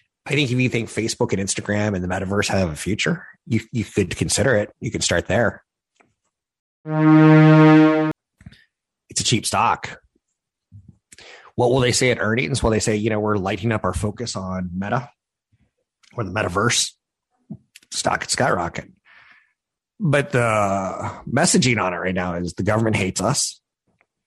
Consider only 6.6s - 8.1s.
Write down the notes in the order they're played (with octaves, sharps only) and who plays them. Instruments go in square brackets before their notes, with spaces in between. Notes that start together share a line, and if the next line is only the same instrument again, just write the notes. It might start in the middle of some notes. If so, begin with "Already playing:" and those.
[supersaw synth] D#3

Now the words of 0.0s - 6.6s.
think if you think Facebook and Instagram and the metaverse have a future, you, you could consider it. You can start there.